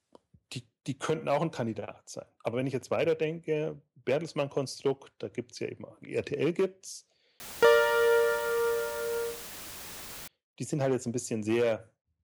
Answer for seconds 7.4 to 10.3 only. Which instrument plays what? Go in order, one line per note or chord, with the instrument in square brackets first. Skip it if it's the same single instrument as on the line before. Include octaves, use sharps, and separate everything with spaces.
[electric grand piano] A#4 D5